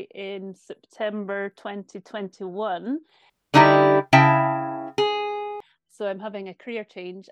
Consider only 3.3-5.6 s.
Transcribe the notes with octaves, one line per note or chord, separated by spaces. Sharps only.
D3 G3 D#4 E4 F#4 G4
C#3 E4 E5 G5 A5
G#4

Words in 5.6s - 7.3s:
so I'm having a career change